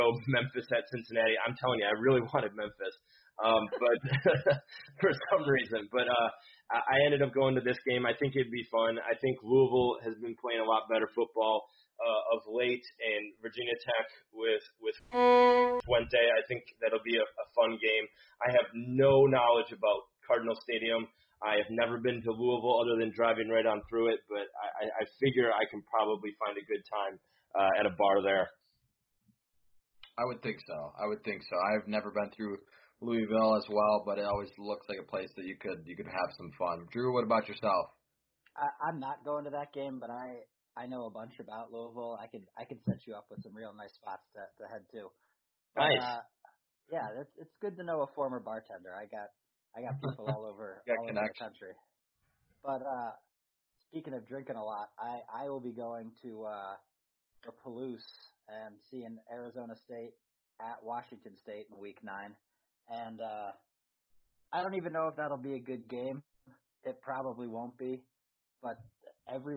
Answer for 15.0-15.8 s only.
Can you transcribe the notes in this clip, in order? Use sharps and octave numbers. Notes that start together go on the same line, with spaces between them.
B3